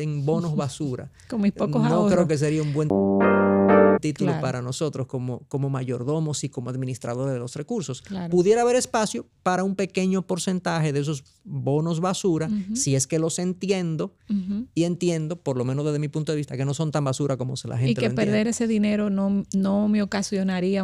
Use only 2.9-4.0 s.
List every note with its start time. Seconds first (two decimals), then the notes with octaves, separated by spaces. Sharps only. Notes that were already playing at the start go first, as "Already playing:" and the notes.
Already playing: G2
3.21 A#3 F4 C5 D#5
3.69 A#3 D#4 A4 D5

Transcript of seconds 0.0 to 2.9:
en bonos basura. Con mis pocos No creo que sería un buen